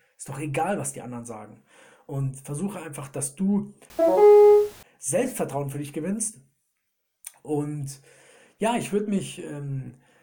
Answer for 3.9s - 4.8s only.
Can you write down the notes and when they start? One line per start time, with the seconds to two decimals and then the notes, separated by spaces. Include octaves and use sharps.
3.98 E4
4.08 F#3
4.17 G#4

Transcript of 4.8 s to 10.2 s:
Selbstvertrauen für dich gewinnst und ja, ich würde mich ähm,